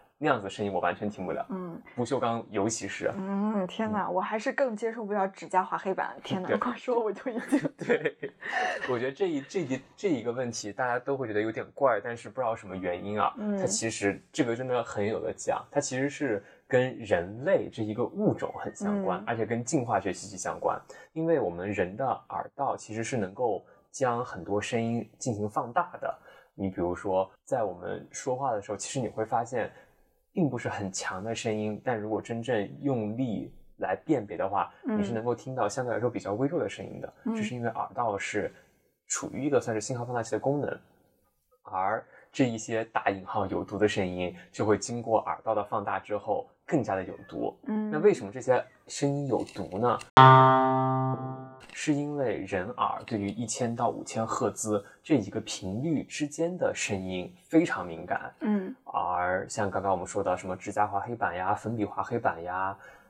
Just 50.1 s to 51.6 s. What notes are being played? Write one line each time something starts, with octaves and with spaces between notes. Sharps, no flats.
C3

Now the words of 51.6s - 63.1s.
是因为人耳对于一千到五千赫兹这一个频率之间的声音非常敏感。嗯，而像刚刚我们说的什么指甲划黑板呀、粉笔划黑板呀、